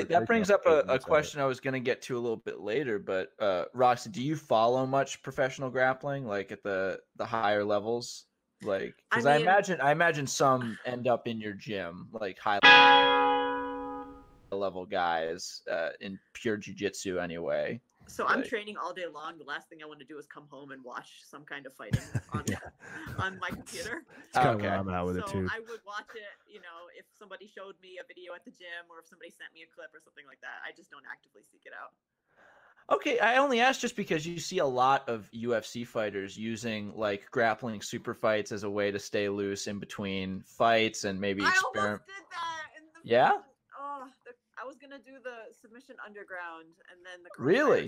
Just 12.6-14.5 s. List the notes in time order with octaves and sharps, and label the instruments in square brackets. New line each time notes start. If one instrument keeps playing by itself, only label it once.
[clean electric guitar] C#4 G#4 B4 G#5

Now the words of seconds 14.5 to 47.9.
level guys uh, in pure jujitsu anyway. So I'm Right. training all day long. The last thing I want to do is come home and watch some kind of fighting on, on my computer. It's kind of Okay. where I'm at with so it too. I would watch it, you know, if somebody showed me a video at the gym or if somebody sent me a clip or something like that. I just don't actively seek it out. Okay, I only asked just because you see a lot of UFC fighters using like grappling super fights as a way to stay loose in between fights and maybe experiment. I experiment. almost did that. In the Yeah? Oh, the, I was gonna do the submission underground, and then the Really?